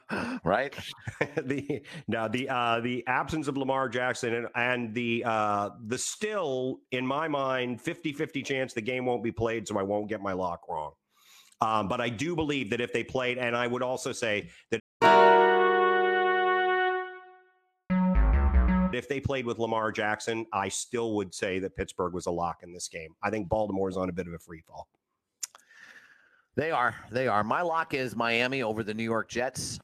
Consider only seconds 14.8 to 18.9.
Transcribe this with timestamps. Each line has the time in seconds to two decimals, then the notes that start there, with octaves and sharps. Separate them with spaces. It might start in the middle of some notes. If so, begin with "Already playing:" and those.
15.02 G3 E4 F#4 A#4
17.90 F#3
18.15 G#1
18.33 C#2
18.54 B1
18.68 F#3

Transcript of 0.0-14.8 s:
right? the now the uh, the absence of Lamar Jackson and, and the uh, the still in my mind 50-50 chance the game won't be played, so I won't get my lock wrong. Um, but I do believe that if they played, and I would also say that